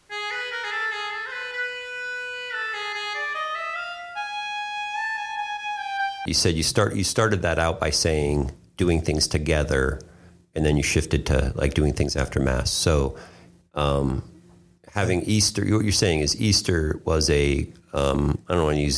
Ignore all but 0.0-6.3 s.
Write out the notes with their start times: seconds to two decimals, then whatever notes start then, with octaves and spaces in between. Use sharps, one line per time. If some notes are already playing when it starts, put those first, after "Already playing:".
0.10 G#4
0.31 B4
0.52 A#4
0.64 G#4
0.71 A4
0.92 G#4
1.12 A4
1.27 C5
1.32 B4
1.53 B4
2.54 A4
2.74 G#4
2.94 G#4
3.15 D5
3.35 D#5
3.55 E5
3.75 F5
4.16 G#5
4.97 A5
5.17 G#5
5.37 G#5
5.58 G#5
5.78 G5
5.99 G5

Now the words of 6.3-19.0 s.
You said you start you started that out by saying doing things together, and then you shifted to like doing things after mass. So, um, having Easter, what you're saying is Easter was a um, I don't want to use